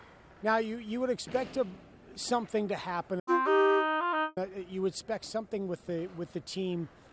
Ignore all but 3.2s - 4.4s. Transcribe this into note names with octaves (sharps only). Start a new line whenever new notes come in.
C4 F4
D#4 G4
F4
D#4